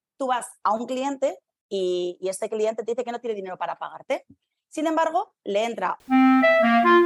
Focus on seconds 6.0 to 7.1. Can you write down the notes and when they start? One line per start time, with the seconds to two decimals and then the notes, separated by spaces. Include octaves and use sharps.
6.11 C4
6.42 E5
6.62 A#3
6.85 F4